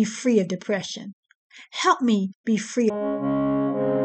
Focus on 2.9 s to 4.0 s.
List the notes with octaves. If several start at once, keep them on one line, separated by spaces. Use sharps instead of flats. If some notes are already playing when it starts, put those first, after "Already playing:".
Already playing: G#3
C#4
C#3 G#3 C#4
C#3 G#3 C4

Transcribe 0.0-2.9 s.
free of depression. Help me be free